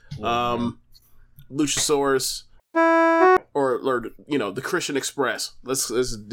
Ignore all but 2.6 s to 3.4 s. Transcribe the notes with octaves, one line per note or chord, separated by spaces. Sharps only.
E4
F#4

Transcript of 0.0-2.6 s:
um, Luchasaurus